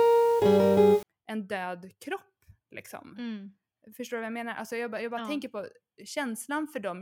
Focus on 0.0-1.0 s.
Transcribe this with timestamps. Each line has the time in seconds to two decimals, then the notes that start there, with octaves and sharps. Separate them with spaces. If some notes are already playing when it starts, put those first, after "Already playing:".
Already playing: A#4
0.41 G2 G3 G#4
0.60 A#4
0.77 G#4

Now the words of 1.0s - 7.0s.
en död kropp liksom. Mm. Förstår du vad jag menar? Alltså jag, bara, jag bara ja. tänker på känslan för dem.